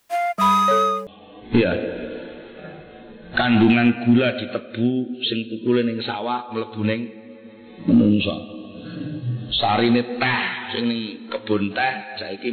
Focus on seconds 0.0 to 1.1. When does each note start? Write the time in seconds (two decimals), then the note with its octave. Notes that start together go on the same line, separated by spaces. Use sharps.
0.11 F5
0.38 G3 B5 D#6
0.68 A4 C#5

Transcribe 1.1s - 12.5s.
Iya. Kandungan gula di tebu sing tukule ning sawah mlebu ning menungso. Sarine teh sing ning kebun teh saiki